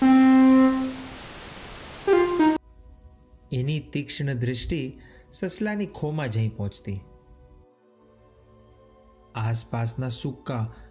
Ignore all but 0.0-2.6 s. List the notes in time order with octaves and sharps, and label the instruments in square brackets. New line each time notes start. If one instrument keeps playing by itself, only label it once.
[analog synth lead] C4
G4
F4
D#4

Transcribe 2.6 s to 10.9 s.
એની તીક્ષ્ણ દૃષ્ટિ સસલાની ખોમાં જઈ પહોંચતી. આસપાસના સૂકા,